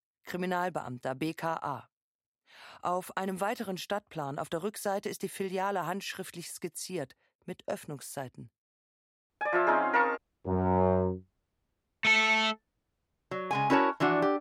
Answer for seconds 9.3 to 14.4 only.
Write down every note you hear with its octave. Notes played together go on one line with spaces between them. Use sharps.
D5 G#5
F3 F4 E5
C4 C#4 D#4 G#4
A#4 F5 A5 C#6
F#2
A3 A4
F#3
C#3 G#3 G#5
C#4 E4 F#4 A#4 C#5 A5
E3 F3 D4 F#4
G4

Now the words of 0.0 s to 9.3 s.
Kriminalbeamter BKA. Auf einem weiteren Stadtplan auf der Rückseite ist die Filiale handschriftlich skizziert mit Öffnungszeiten.